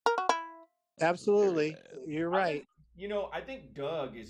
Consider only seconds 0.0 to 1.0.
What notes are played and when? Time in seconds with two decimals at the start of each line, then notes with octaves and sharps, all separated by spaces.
0.06 A#4
0.18 F#4
0.29 E4